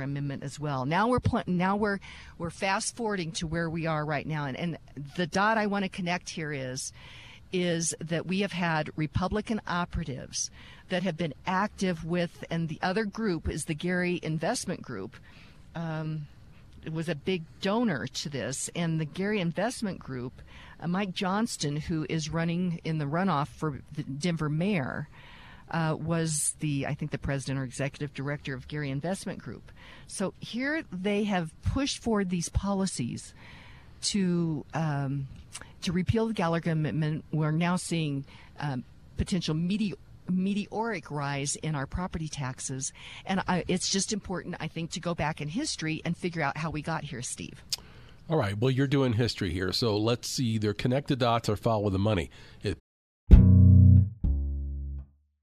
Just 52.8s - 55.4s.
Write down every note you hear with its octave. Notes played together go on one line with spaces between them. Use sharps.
F#2 B2
C#2